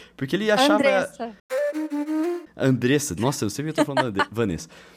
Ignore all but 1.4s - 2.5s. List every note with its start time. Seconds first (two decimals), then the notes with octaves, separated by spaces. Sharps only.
1.51 C5
1.58 D5
1.74 D#4
1.91 D4
2.07 D#4
2.24 F4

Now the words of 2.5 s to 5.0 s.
Andressa, nossa, eu não sei porque eu tô falando da Vanessa.